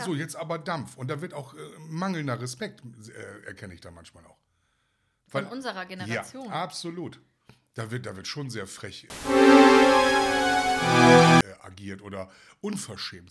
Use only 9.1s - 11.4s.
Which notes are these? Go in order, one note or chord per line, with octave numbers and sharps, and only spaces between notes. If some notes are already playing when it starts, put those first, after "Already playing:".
C4 C#4 G4 A4 C5
G#5 G#6
F#5
B2 E3 B3 G5 G#5 D6